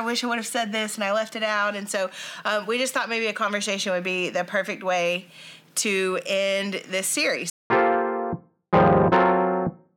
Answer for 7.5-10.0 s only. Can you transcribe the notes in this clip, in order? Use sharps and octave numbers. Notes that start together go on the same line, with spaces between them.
A#3 F4 G4 A4 C5
D#2 G#2 F3 G3 G#3
F#3 C4 F4 A4 A#4